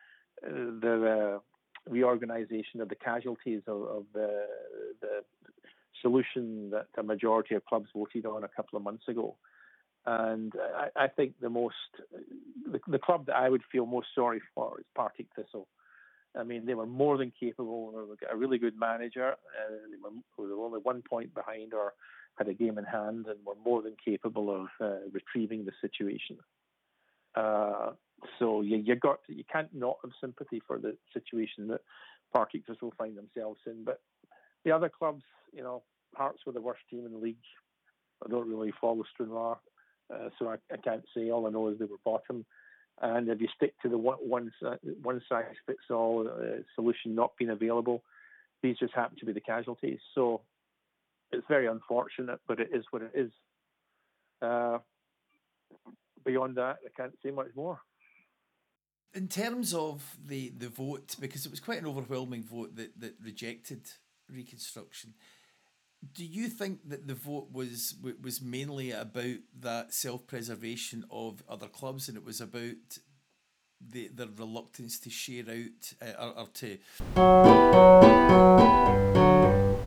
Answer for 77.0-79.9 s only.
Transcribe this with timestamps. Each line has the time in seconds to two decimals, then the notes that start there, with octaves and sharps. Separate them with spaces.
77.16 F#3
77.44 B3 E4 G4 B4
77.73 F#3
78.01 B3 E4 G4 B4
78.29 F#3
78.58 B3 E4 G4 B4
78.86 G2
79.15 D3 F#3
79.42 G2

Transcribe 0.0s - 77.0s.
the uh, reorganisation of the casualties of, of, the the solution that the majority of clubs voted on a couple of months ago. And I, I think the most the, the, club that I would feel most sorry for is Partick Thistle. I mean, they were more than capable. They got a really good manager. Uh, they, were, they were only one point behind or had a game in hand and were more than capable of uh, retrieving the situation. Uh, so you you got you can't not have sympathy for the situation that Partick will find themselves in. But the other clubs, you know, Hearts were the worst team in the league. I don't really follow Stranraer, uh, so I, I, can't say. All I know is they were bottom. And if you stick to the one one, one size fits all uh, solution not being available, these just happen to be the casualties. So it's very unfortunate, but it is what it is. Uh, beyond that, I can't say much more. In terms of the, the vote, because it was quite an overwhelming vote that, that rejected reconstruction, do you think that the vote was was mainly about that self preservation of other clubs, and it was about the their reluctance to share out uh, or, or, to